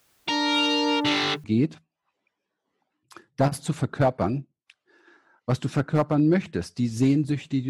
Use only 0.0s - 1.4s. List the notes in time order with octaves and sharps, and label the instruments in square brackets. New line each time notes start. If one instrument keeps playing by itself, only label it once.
[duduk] D4 [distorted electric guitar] A#4
[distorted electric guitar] D3 G3